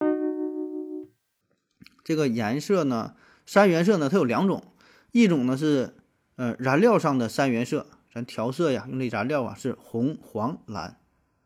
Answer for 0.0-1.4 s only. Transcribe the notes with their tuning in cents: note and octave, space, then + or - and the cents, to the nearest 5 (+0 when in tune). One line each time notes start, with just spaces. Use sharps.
D#4 -30 F#4 +0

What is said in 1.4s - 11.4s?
这个颜色呢，三原色呢，它有两种，一种呢是呃燃料上的三原色，咱调色呀用的燃料啊是红、黄、蓝，